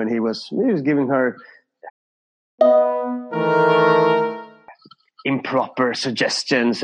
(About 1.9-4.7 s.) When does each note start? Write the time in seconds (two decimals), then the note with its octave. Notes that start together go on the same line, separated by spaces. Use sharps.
2.61 B3 D#5
3.32 D#3 E3 A3 A#4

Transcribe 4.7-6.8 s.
improper suggestions,